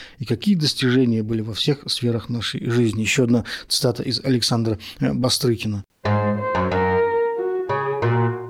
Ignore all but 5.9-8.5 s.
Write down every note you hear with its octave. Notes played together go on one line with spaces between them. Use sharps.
G#2 C5
C5
F#2
F#2 A#4
F#4
C#3 G#4
A#2 F#4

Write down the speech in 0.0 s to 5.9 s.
и какие достижения были во всех сферах нашей жизни. Еще одна цитата из Александра э, Бастрыкина.